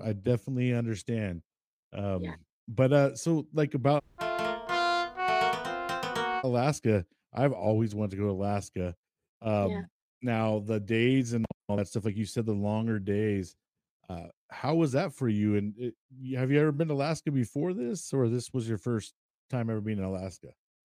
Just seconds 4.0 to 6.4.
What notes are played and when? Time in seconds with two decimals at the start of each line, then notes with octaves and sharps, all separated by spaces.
4.20 A3 F4
4.39 A3
4.44 A#3
4.69 B3 F4
5.17 F#4
5.28 A3
5.41 A#3
5.53 B3
5.65 C4 F4
5.89 C4
6.03 B3
6.13 A#3 F#4